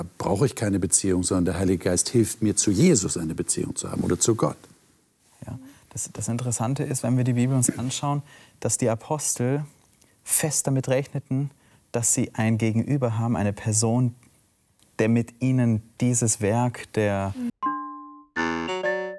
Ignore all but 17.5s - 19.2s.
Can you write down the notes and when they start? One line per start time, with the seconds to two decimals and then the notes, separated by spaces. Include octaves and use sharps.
17.63 D4 C6
18.36 E2 F#6 A6
18.68 F#3 F7
18.83 F#3 D5 A6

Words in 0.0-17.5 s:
brauche ich keine Beziehung, sondern der Heilige Geist hilft mir, zu Jesus eine Beziehung zu haben oder zu Gott. Ja, das, das Interessante ist, wenn wir die Bibel uns anschauen, dass die Apostel fest damit rechneten, dass sie ein Gegenüber haben, eine Person, der mit ihnen dieses Werk der